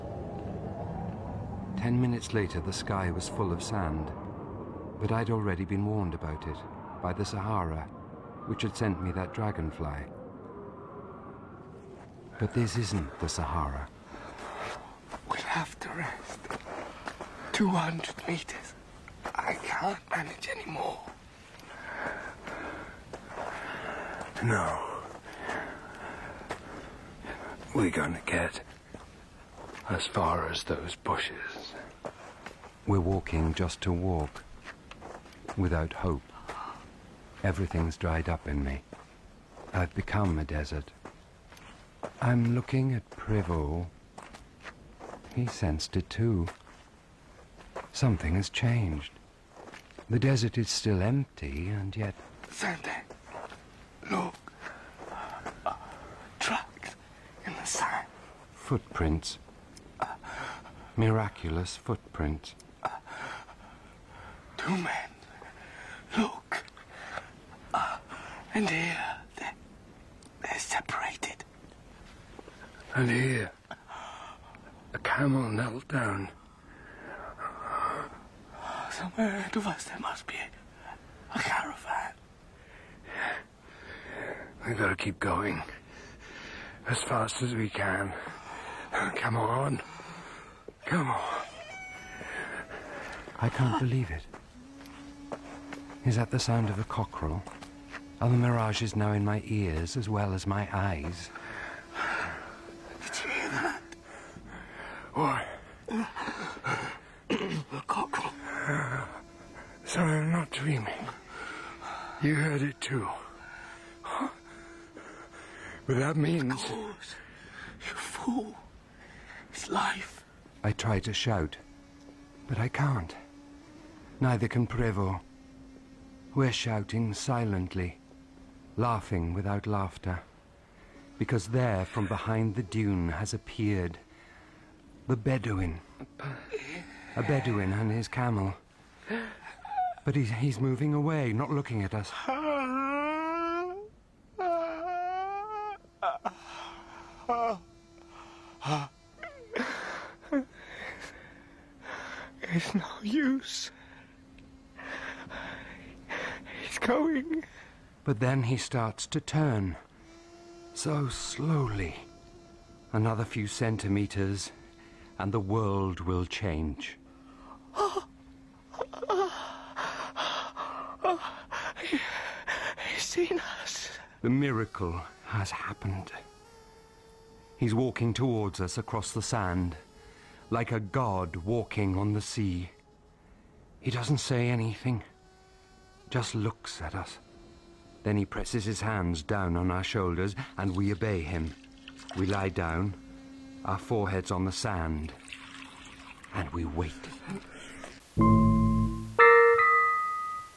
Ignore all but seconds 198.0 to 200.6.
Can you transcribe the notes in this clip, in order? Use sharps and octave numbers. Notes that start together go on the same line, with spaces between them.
G#1 A2 C6
A#4 D6 E6 A6 A#6 C7
D#6 B6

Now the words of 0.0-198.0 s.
Ten minutes later, the sky was full of sand. But I'd already been warned about it by the Sahara, which had sent me that dragonfly. But this isn't the Sahara. We'll have to rest. 200 meters. I can't manage anymore. No. We're gonna get as far as those bushes. We're walking just to walk, without hope. Everything's dried up in me. I've become a desert. I'm looking at Prevost. He sensed it too. Something has changed. The desert is still empty, and yet... Sandy, look. tracks in the sand. Footprints. Miraculous footprints. Two men. Look. Ah, and here they We're separated. And here, a camel knelt down. Somewhere ahead of us there must be a, a caravan. We've gotta keep going. As fast as we can. Come on. Come on. I can't believe it. Is that the sound of a cockerel? Are the mirages now in my ears as well as my eyes? Did you hear that? Why? A cockerel. So I'm not dreaming. You heard it too. But that means. Of Course. You fool. It's life. I try to shout, but I can't. Neither can Prevost. We're shouting silently, laughing without laughter, because there from behind the dune has appeared the Bedouin. A Bedouin and his camel. But he's, he's moving away, not looking at us. It's no use. He's going. But then he starts to turn. So slowly. Another few centimeters, and the world will change. He's seen us. The miracle has happened. He's walking towards us across the sand, like a god walking on the sea. He doesn't say anything, just looks at us. Then he presses his hands down on our shoulders, and we obey him. We lie down, our foreheads on the sand, and we wait.